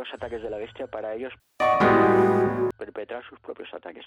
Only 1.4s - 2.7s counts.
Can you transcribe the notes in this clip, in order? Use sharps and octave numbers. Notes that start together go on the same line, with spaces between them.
D5 D#5 F#5 C#6
A2 G3 G#3 B3 F#4